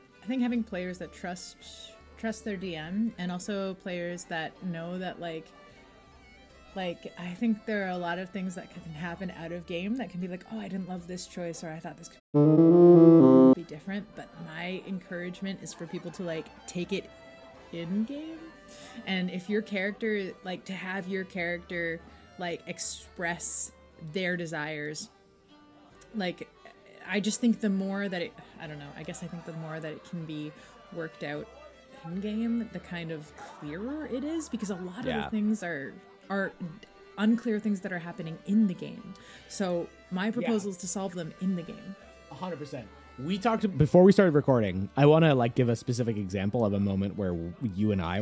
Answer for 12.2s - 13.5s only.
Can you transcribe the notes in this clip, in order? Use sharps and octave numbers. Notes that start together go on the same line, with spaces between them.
D3
D#3
E3
F3
E3
C3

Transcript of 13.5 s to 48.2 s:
be different. But my encouragement is for people to like take it in game. And if your character like to have your character like express their desires like I just think the more that it I don't know, I guess I think the more that it can be worked out in game, the kind of clearer it is because a lot Yeah. of the things are are unclear things that are happening in the game. So my proposal is to solve them in the game. 100% We talked before we started recording. I want to like give a specific example of a moment where you and I